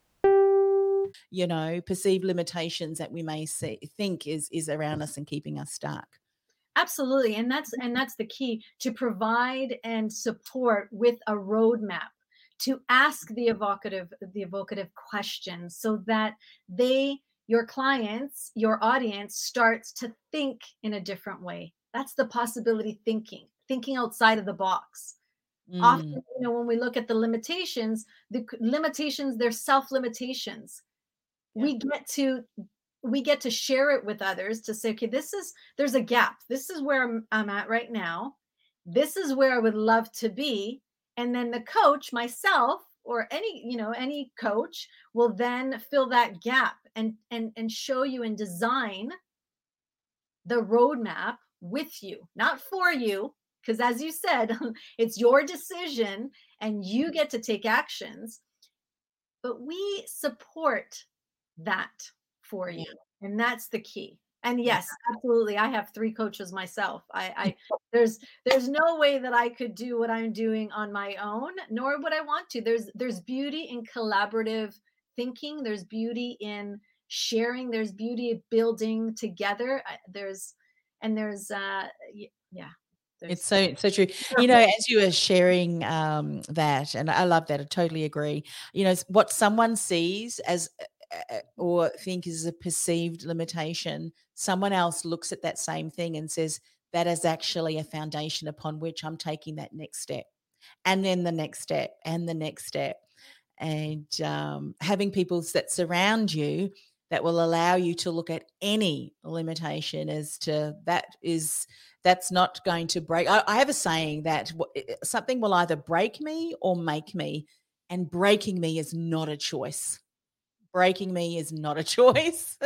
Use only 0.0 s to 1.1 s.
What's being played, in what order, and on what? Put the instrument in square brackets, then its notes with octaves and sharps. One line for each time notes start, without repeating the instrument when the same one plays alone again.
[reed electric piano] G4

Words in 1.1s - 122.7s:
you know perceived limitations that we may see, think is is around us and keeping us stuck. Absolutely, and that's and that's the key to provide and support with a roadmap to ask the evocative the evocative questions so that they your clients, your audience starts to think in a different way. That's the possibility thinking, thinking outside of the box. Mm. Often, you know, when we look at the limitations, the limitations, they're self limitations. Yeah. We get to we get to share it with others to say, okay, this is there's a gap. This is where I'm, I'm at right now. This is where I would love to be. And then the coach, myself, or any you know any coach will then fill that gap and and and show you and design the roadmap with you, not for you, because as you said, it's your decision and you get to take actions. But we support that for you. And that's the key. And yes, absolutely. I have three coaches myself. I, I there's there's no way that I could do what I'm doing on my own, nor would I want to. There's there's beauty in collaborative thinking. There's beauty in sharing. There's beauty building together. There's and there's uh yeah it's so so true. You know, as you were sharing um, that, and I love that. I totally agree. You know, what someone sees as uh, or think is a perceived limitation, someone else looks at that same thing and says that is actually a foundation upon which I'm taking that next step, and then the next step, and the next step, and um, having people that surround you that will allow you to look at any limitation as to that is that's not going to break. I, I have a saying that something will either break me or make me, and breaking me is not a choice. Breaking me is not a choice.